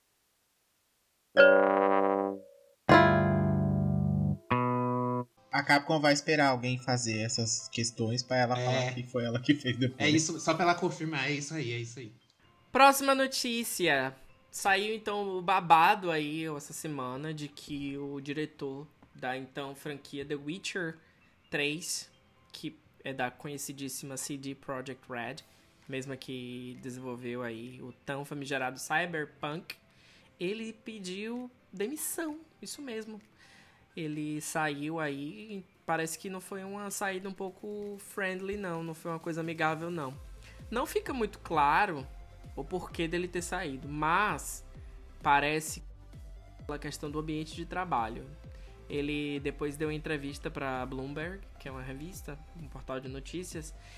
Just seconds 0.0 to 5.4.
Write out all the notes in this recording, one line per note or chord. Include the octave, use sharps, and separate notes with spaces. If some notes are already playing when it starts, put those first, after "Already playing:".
G2 B4 C#5 D5
D2 G2 E4 F4 G#4
B2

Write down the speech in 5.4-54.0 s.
A Capcom vai esperar alguém fazer essas questões para ela é, falar que foi ela que fez depois. É isso, só pra ela confirmar, é isso aí, é isso aí. Próxima notícia. Saiu então o babado aí essa semana de que o diretor da então franquia The Witcher 3, que é da conhecidíssima CD Projekt Red, mesma que desenvolveu aí o tão famigerado Cyberpunk, ele pediu demissão, isso mesmo. Ele saiu aí, parece que não foi uma saída um pouco friendly não, não foi uma coisa amigável não. Não fica muito claro o porquê dele ter saído, mas parece pela questão do ambiente de trabalho. Ele depois deu entrevista para Bloomberg, que é uma revista, um portal de notícias,